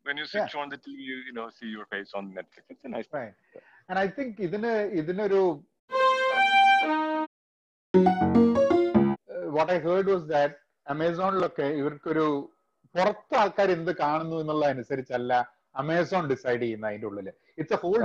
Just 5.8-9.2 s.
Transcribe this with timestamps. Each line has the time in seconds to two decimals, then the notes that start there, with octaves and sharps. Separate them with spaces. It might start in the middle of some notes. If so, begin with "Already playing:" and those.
5.94 C5
6.36 G5
6.87 D#4
7.94 F#3
8.06 F#5
8.21 F#1
8.35 A#3
8.55 C#5
8.70 F4
8.95 C#2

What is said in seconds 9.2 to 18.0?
what I heard was that അമേസോണിലൊക്കെ ഇവർക്കൊരു പുറത്ത് ആൾക്കാർ എന്ത് കാണുന്നു എന്നുള്ള അനുസരിച്ചല്ല അമേസോൺ ഡിസൈഡ് ചെയ്യുന്ന അതിന്റെ ഉള്ളിൽ it's a whole.